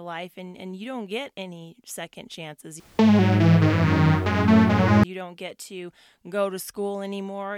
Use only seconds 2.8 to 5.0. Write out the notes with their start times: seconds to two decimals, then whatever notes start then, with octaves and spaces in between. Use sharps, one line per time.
2.97 G#2 A3
3.09 G#3
3.19 F#3
3.40 E3
3.62 F#2 D#3
3.73 E3
3.84 D#3
4.26 A2 G#3
4.48 A3
4.69 G#3
4.79 F#3
4.88 G#3